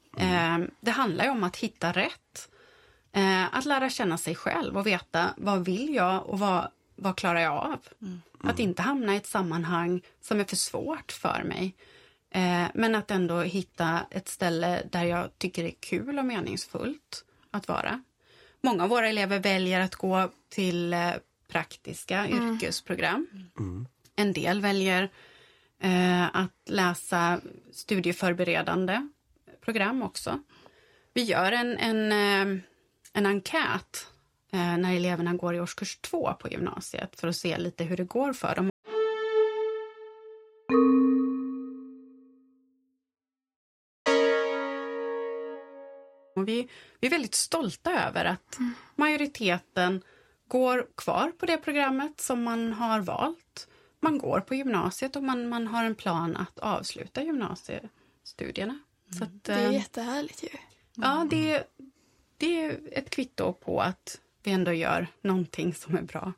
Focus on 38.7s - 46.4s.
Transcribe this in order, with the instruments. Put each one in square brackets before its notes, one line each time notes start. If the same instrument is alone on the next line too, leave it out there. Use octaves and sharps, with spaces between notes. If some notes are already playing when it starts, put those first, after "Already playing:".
[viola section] A4
[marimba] C4 A4 A#4 C#6 D#6
[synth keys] C#4 A#4 C#5 D#5 B5